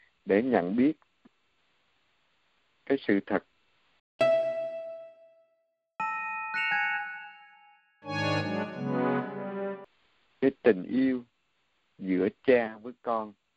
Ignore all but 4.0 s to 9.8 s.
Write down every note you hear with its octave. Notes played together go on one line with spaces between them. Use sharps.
E5
A5 E6 A#6 D#7
F#6 A#6 C#7 E7 F7
G#5 G#6 C#7
G#2 D#3 D4 C#5 G#5
F#3 G#3 D4
C#3 F#3 G#3 B3
G3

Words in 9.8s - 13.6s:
cái tình yêu giữa cha với con,